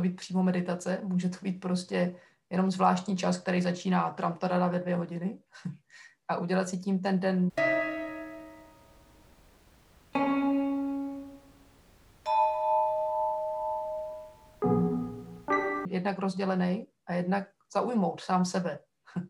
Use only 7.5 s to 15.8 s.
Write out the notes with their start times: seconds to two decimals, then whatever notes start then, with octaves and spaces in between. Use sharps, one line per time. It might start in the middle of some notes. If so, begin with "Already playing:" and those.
7.57 D#4 C#5 E5
10.15 C#4
12.26 D#5 A5 B5
14.62 A#1 B3 G#4
15.48 D4 G4 B6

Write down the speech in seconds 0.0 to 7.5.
být přímo meditace, může to být prostě jenom zvláštní čas, který začíná tramtadada ve dvě hodiny a udělat si tím ten den